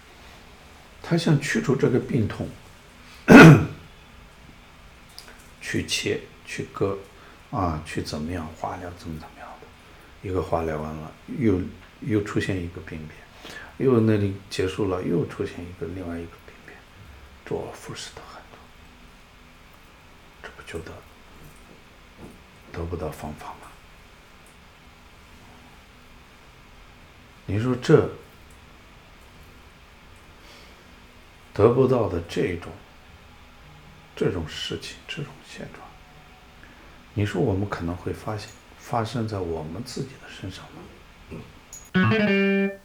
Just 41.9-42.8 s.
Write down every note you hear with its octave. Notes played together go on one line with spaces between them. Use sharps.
F#3
A2
A3
G#3
G3